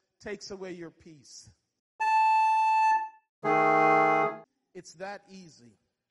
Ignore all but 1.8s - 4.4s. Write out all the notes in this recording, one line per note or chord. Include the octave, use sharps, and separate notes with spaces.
A5
D#3 A3 G#4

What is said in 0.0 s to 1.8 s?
takes away your peace.